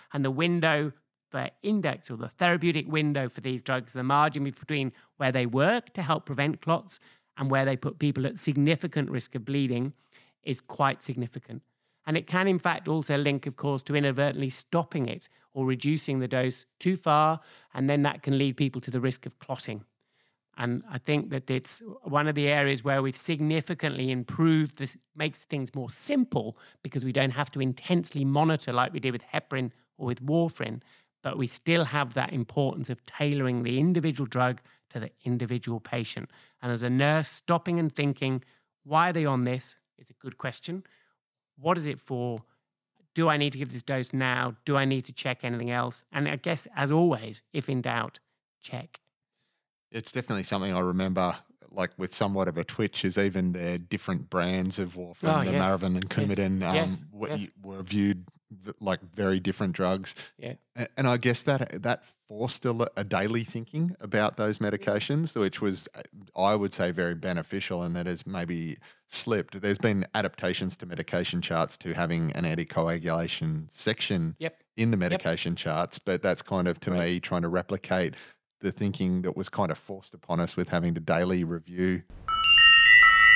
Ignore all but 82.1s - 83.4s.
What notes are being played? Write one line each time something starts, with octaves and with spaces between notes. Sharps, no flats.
E6
F7
A#6
E7
B6
E6
E6